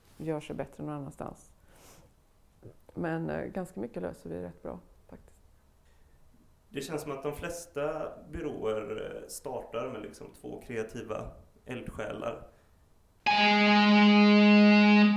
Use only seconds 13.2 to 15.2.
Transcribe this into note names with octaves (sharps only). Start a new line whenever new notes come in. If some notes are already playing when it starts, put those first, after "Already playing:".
G#3 G#5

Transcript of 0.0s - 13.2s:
gör sig bättre någon annanstans. Men eh, ganska mycket löser vi rätt bra. Det känns som att de flesta byråer eh, startar med liksom två kreativa eldsjälar.